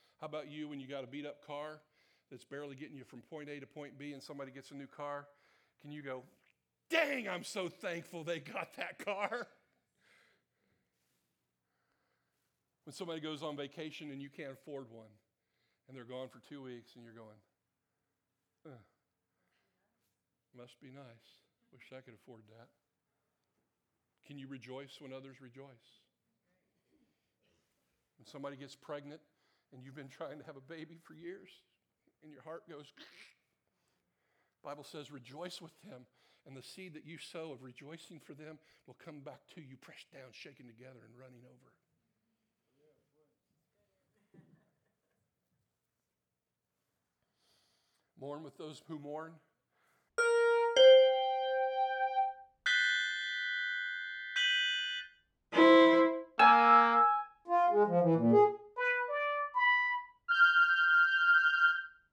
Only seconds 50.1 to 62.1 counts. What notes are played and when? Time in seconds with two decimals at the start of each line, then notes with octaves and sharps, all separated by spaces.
50.18 A#4 F6
50.76 C5 G5
52.66 F#6 G6 A6 B6 C7 G7
54.36 G6 B6 D#7 F#7 G7
55.53 E4 C5
56.39 A#3 G#5 E6
57.48 F4
57.70 G#3
57.87 F3
58.01 E3
58.15 A#2
58.32 G#4
58.76 B4
59.09 D5
59.54 B5
60.28 F6 G6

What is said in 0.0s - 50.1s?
How about you when you got a beat up car that's barely getting you from point A to point B and somebody gets a new car, can you go, dang, I'm so thankful they got that car? When somebody goes on vacation and you can't afford one and they're gone for two weeks and you're going, must be nice. Wish I could afford that. Can you rejoice when others rejoice? When somebody gets pregnant and you've been trying to have a baby for years, and your heart goes, Bible says, rejoice with them, and the seed that you sow of rejoicing for them will come back to you, pressed down, shaken together, and running over. Mourn with those who mourn.